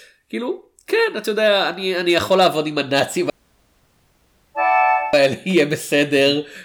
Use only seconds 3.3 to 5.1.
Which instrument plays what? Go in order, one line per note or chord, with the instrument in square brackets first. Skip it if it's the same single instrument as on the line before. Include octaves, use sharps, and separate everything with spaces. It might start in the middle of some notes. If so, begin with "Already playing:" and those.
[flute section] E4 D5 F#5 A5